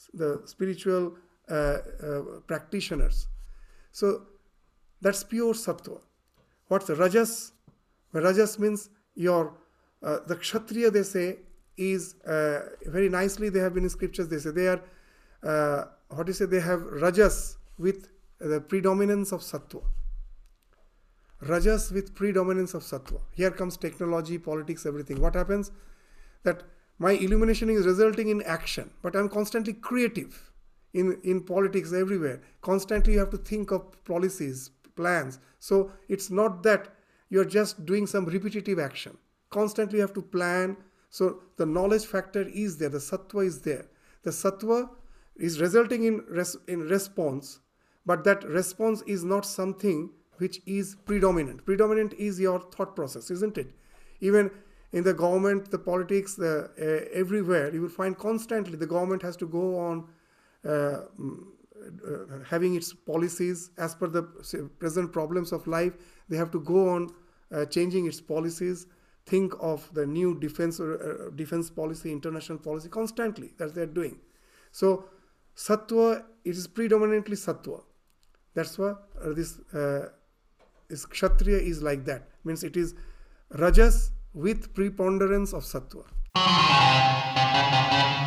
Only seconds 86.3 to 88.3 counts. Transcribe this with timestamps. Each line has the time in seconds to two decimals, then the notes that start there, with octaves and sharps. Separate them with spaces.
86.36 F#3
86.47 F3
86.58 D#3
86.69 C#3
86.80 C3
87.36 C3
87.54 C#3
87.73 C3
87.91 C#3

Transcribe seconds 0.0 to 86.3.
the spiritual uh, uh, practitioners. So that's pure sattva. What's the rajas? Rajas means your uh, the kshatriya they say is uh, very nicely they have been in scriptures they say they are uh, what do you say they have rajas with the predominance of sattva rajas with predominance of sattva. Here comes technology, politics, everything. What happens? That my illumination is resulting in action, but I'm constantly creative in, in politics everywhere. Constantly you have to think of policies, plans. So it's not that you're just doing some repetitive action. Constantly you have to plan. So the knowledge factor is there, the sattva is there. The sattva is resulting in, res- in response, but that response is not something which is predominant. Predominant is your thought process, isn't it? Even in the government, the politics, the, uh, everywhere, you will find constantly the government has to go on uh, mm, uh, having its policies as per the present problems of life. They have to go on uh, changing its policies. Think of the new defense uh, defense policy, international policy constantly that they are doing. So sattva, it is predominantly sattva. That's why uh, this is kshatriya is like that. Means it is rajas with preponderance of sattva.